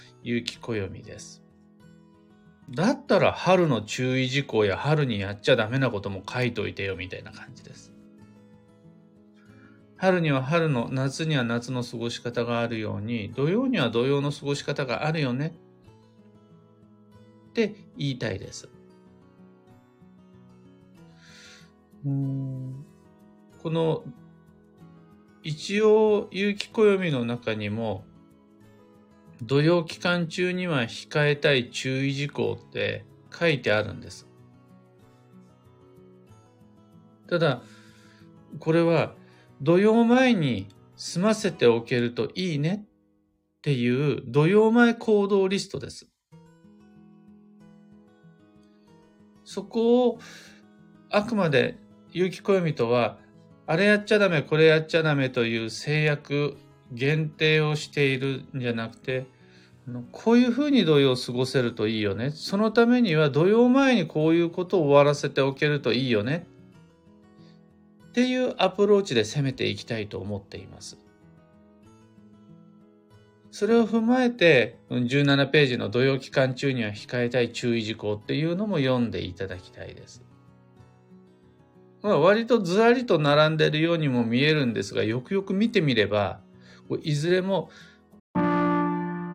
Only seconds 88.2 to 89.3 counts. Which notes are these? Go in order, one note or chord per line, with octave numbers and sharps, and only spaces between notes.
F3 D4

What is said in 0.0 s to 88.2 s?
有機暦です。だったら春の注意事項や春にやっちゃダメなことも書いといてよみたいな感じです。春には春の、夏には夏の過ごし方があるように、土曜には土曜の過ごし方があるよねって言いたいです。うんこの一応有機暦の中にも土曜期間中には控えたい注意事項って書いてあるんです。ただ、これは土曜前に済ませておけるといいねっていう土曜前行動リストです。そこをあくまで有機暦とはあれやっちゃダメ、これやっちゃダメという制約、限定をしているんじゃなくて、こういうふうに土曜を過ごせるといいよね。そのためには土曜前にこういうことを終わらせておけるといいよね。っていうアプローチで攻めていきたいと思っています。それを踏まえて、17ページの土曜期間中には控えたい注意事項っていうのも読んでいただきたいです。まあ、割とずらりと並んでるようにも見えるんですが、よくよく見てみれば、いずれも